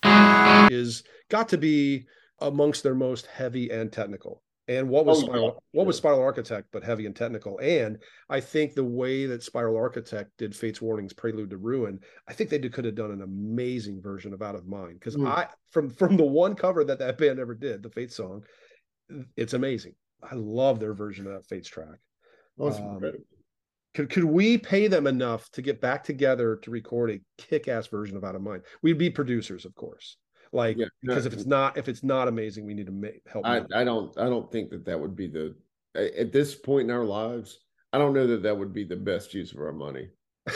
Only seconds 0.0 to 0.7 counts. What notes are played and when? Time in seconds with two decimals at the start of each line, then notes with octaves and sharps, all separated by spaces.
0.04 F#3 G#3 E4 G#4 C#5 F#5
0.46 F#3 G#3